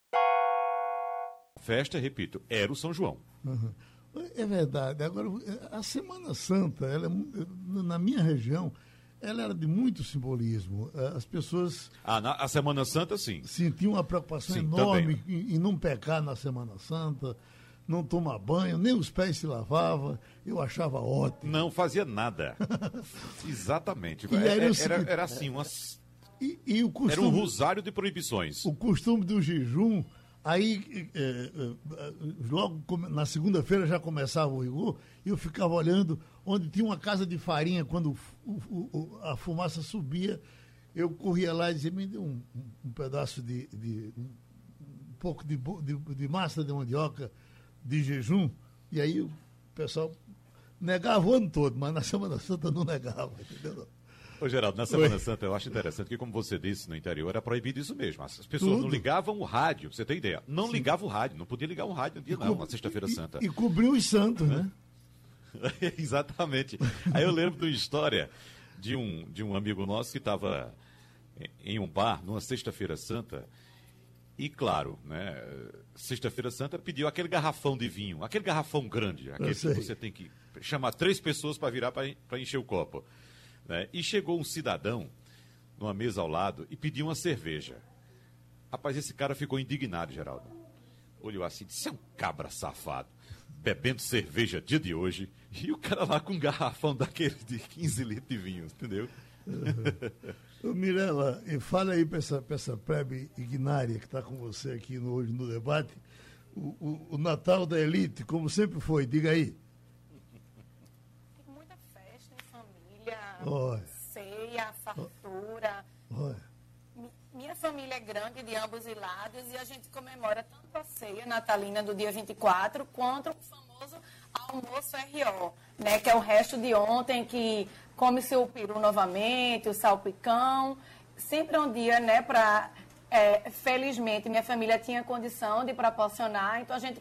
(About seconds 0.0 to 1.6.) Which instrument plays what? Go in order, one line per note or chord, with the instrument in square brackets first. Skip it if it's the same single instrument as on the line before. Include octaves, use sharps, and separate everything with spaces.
[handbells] B4 F5 F#5 G#5 A#5 C#6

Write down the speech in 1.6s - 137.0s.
festa, repito, era o São João. Uhum. É verdade. Agora, a Semana Santa, ela, é na minha região, ela era de muito simbolismo. As pessoas. Ah, na, a Semana Santa, sim. Sentiam uma preocupação sim, enorme em, em, não pecar na Semana Santa, não tomar banho, nem os pés se lavava. Eu achava ótimo. Não fazia nada. Exatamente. Era, era, era, era, assim, umas e, e o costume, Era um rosário de proibições. O costume do jejum, aí é, é, logo na segunda-feira já começava o rigor, eu ficava olhando onde tinha uma casa de farinha, quando o, o, a fumaça subia, eu corria lá e dizia, me dê um, um pedaço de, de um pouco de, de, de massa de mandioca de jejum, e aí o pessoal negava o ano todo, mas na Semana Santa não negava, entendeu? Ô, Geraldo, na Semana Oi. Santa eu acho interessante que, como você disse, no interior era proibido isso mesmo. As pessoas Tudo. não ligavam o rádio, você tem ideia. Não Sim. ligava o rádio, não podia ligar o rádio no dia, e não, na Sexta-feira Santa. E, e cobriu os santos, né? Exatamente. Aí eu lembro de uma história de um, de um amigo nosso que estava em um bar, numa Sexta-feira Santa, E claro, né, Sexta-feira Santa pediu aquele garrafão de vinho, aquele garrafão grande, aquele que você tem que chamar três pessoas para virar para encher o copo. Né? E chegou um cidadão numa mesa ao lado e pediu uma cerveja. Rapaz, esse cara ficou indignado, Geraldo. Olhou assim, disse: é um cabra safado, bebendo cerveja dia de hoje, e o cara lá com um garrafão daquele de 15 litros de vinho, entendeu? Uhum. Mirela, fala aí para essa, essa plebe ignária que está com você aqui no, hoje no debate, o, o, o, Natal da Elite, como sempre foi, diga aí. Tem muita festa em família, Oi. ceia, fartura. Oi. Minha família é grande de ambos os lados e a gente comemora tanto a ceia natalina do dia 24 quanto o famoso almoço RO, né, que é o resto de ontem que come-se o peru novamente, o salpicão. Sempre um dia, né, para é, felizmente minha família tinha condição de proporcionar, então a gente